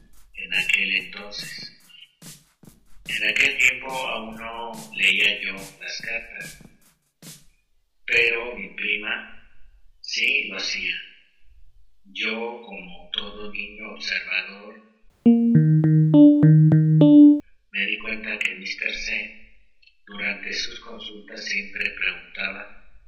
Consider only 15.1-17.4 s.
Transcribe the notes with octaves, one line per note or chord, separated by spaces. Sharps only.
A#3
D#3
D#3
D4
D#3
D#3
D4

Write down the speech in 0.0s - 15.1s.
en aquel entonces. En aquel tiempo aún no leía yo las cartas, pero mi prima sí lo hacía. Yo, como todo niño observador,